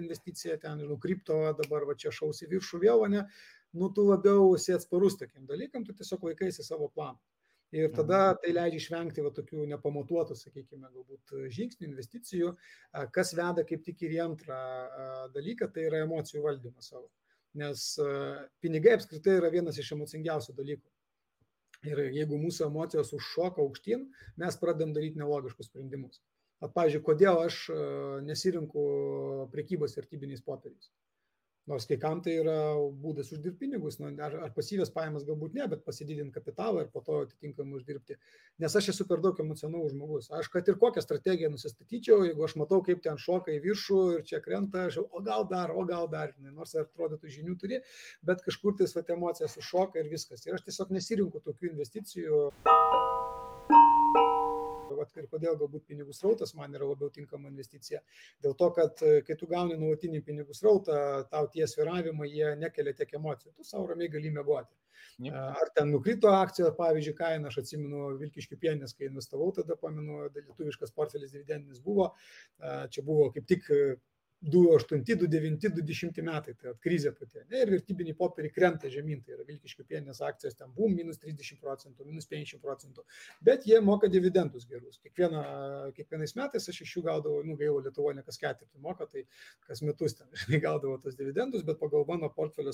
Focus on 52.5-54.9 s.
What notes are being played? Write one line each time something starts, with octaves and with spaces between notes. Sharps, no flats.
A#4 E5 G5 B5 D6 D#6
C5 B5
D4 A#5 C6
A#4 G5 G#5 B5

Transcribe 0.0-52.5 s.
investicija, ten, žinau, kripto, dabar va čia šausi viršų vėl, ne, nu tu labiau esi atsparus tokiam dalykam, tu tiesiog laikaisi savo planą. Ir mhm. tada tai leidžia išvengti va, tokių nepamatuotų, sakykime, galbūt žingsnių, investicijų. Kas veda kaip tik ir į antrą dalyką, tai yra emocijų valdymas savo. Nes pinigai apskritai yra vienas iš emocingiausių dalykų. Ir jeigu mūsų emocijos užšoka aukštyn, mes pradedam daryti nelogiškus sprendimus. At, pavyzdžiui, kodėl aš e, nesirinku prekybos vertybiniais popieriais? Nors kai kam tai yra būdas uždirbti pinigus, nu, ar, ar pasyvės pajamas galbūt ne, bet pasididinti kapitalą ir po to atitinkamai uždirbti. Nes aš esu per daug emocionalus žmogus. Aš kad ir kokią strategiją nusistatyčiau, jeigu aš matau, kaip ten šoka į viršų ir čia krenta, aš, o gal dar, o gal dar, nors ar atrodytų žinių turi, bet kažkur tais vat, emocija sušoka ir viskas. Ir aš tiesiog nesirinku tokių investicijų,